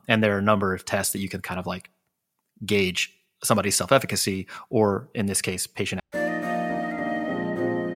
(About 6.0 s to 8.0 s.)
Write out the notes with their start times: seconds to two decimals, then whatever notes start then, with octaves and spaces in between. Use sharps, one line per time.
6.13 F3 A#3 D#4 D5
6.28 D#5
6.42 F3 A#3 D#4 D#5
6.70 D#3 A#3 D4
6.91 F5
6.98 D#3 A#3 D4 D#5
7.27 A#2 F3 G#3 C4
7.56 A#2 F3 G#3 C4 D#5